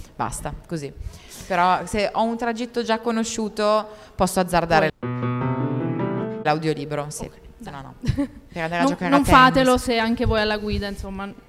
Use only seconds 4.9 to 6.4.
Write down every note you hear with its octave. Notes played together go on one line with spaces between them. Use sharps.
B2
B2
C3
D3
E3
G3
A3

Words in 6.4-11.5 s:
l'audiolibro, sì. Okay. No, no. Per andare a non, giocare non a fatelo se anche voi alla guida, insomma,